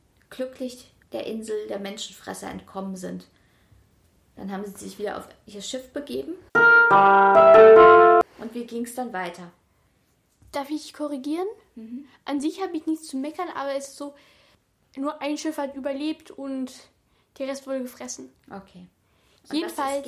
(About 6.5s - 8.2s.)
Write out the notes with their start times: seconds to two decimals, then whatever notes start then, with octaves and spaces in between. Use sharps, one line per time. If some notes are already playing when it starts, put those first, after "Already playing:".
6.55 A#4
6.90 G3
7.35 E5
7.54 A4
7.76 F4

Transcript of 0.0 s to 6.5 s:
glücklich der Insel der Menschenfresser entkommen sind. Dann haben sie sich wieder auf ihr Schiff begeben